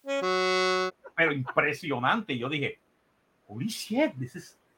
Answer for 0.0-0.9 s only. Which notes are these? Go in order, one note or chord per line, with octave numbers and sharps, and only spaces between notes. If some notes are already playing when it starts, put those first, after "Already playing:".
C#4
F#3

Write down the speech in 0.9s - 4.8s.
pero impresionante. Yo dije, holy shit, this is,